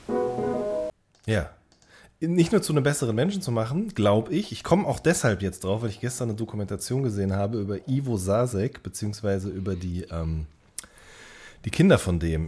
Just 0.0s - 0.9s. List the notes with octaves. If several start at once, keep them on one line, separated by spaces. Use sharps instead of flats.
G#3 B3 F#4 B4
B2
G#3 B3
G#3 D#5
D#4 B4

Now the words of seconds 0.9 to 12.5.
Ja. Nicht nur zu einem besseren Menschen zu machen, glaube ich. Ich komme auch deshalb jetzt drauf, weil ich gestern eine Dokumentation gesehen habe über Ivo Sasek, beziehungsweise über die, ähm, die Kinder von dem.